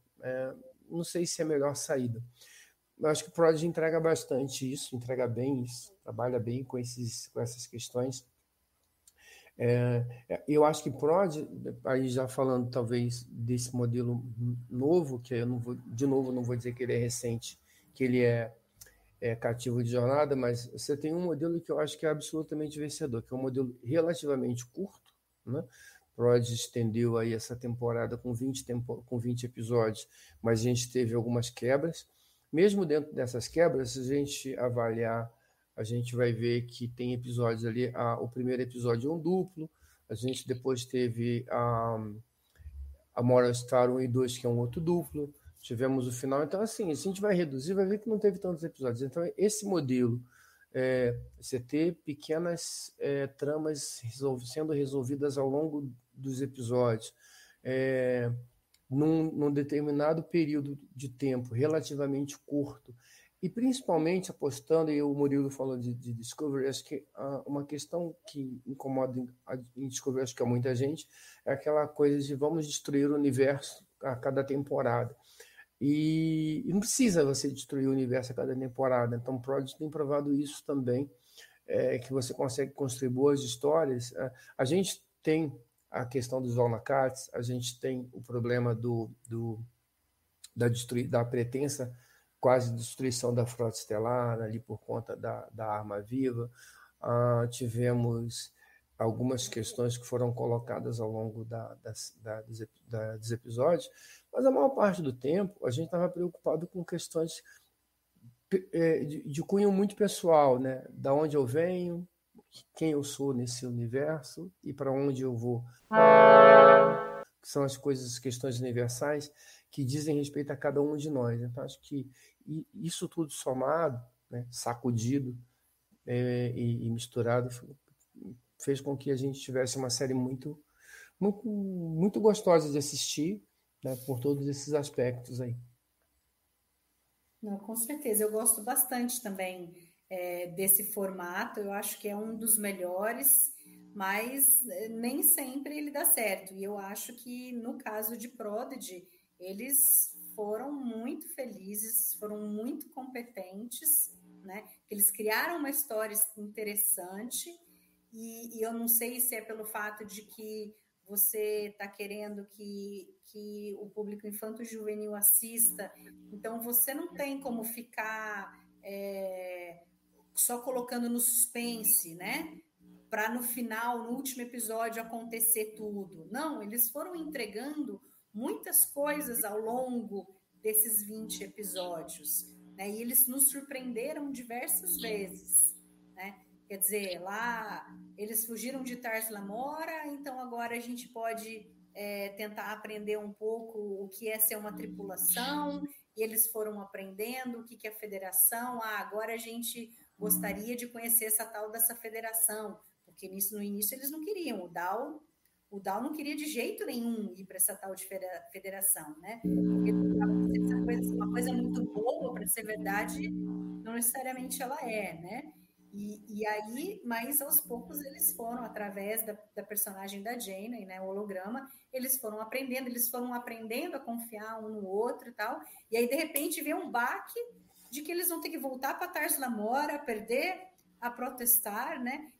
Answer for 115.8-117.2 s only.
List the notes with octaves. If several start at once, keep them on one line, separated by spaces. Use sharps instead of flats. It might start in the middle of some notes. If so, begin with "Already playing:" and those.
C#3 E3 A3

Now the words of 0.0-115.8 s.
É, não sei se é a melhor saída. Eu acho que o Prodigy entrega bastante isso, entrega bem isso, trabalha bem com, esses, com essas questões. É, é eu acho que Prod, aí já falando talvez desse modelo novo, que eu não vou, de novo, não vou dizer que ele é recente, que ele é, é cativo de jornada, mas você tem um modelo que eu acho que é absolutamente vencedor, que é um modelo relativamente curto, né? Prod estendeu aí essa temporada com 20, tempo, com 20 episódios, mas a gente teve algumas quebras. Mesmo dentro dessas quebras, se a gente avaliar, a gente vai ver que tem episódios ali. A, o primeiro episódio é um duplo, a gente depois teve a, a Moral Star 1 e 2, que é um outro duplo. Tivemos o final. Então, assim, a gente vai reduzir, vai ver que não teve tantos episódios. Então, esse modelo é, você ter pequenas é, tramas resolv sendo resolvidas ao longo dos episódios, é, num, num, determinado período de tempo relativamente curto, e principalmente apostando, e o Murilo falou de, de Discovery, acho que ah, uma questão que incomoda em, em Discovery, acho que a muita gente, é aquela coisa de vamos destruir o universo a cada temporada. E, e, não precisa você destruir o universo a cada temporada. Então, Prodigy tem provado isso também, é, que você consegue construir boas histórias. A, a gente tem a questão dos Valnacats, a gente tem o problema do, do da, da pretensa quase destruição da frota estelar ali por conta da, da arma viva. Uh, tivemos algumas questões que foram colocadas ao longo da, das, da, dos, da, dos episódios, mas a maior parte do tempo a gente estava preocupado com questões é, de, de, cunho muito pessoal, né? Da onde eu venho, quem eu sou nesse universo e para onde eu vou,